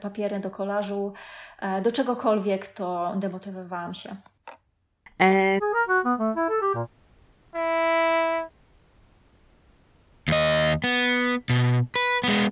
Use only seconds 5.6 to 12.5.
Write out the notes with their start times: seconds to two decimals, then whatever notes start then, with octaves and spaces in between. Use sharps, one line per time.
5.61 G#4
5.74 A#4
5.88 F#4
6.05 B3
6.19 A3
6.36 E4
6.49 A4
6.62 G4
6.75 A#2
7.55 E4
10.28 D#2 D#5
10.84 B3
11.50 B2
11.96 B4
12.24 G#3 B3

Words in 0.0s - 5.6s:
papiery do kolażu, e, do czegokolwiek, to demotywowałam się. E,